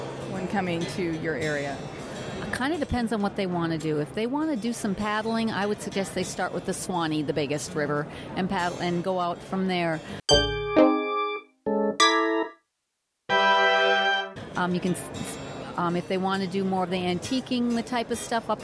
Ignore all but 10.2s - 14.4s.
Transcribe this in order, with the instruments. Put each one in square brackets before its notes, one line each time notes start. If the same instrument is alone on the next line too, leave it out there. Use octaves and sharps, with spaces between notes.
[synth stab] A1 D3 G6 [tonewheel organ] G#4 D6
[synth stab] C4 D#4
[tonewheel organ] G#3 C#4 A4
[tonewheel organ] E4 A4 A#5 [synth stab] D6 G#6 B6
[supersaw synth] G3 [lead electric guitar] B4 [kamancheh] E5 [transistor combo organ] G5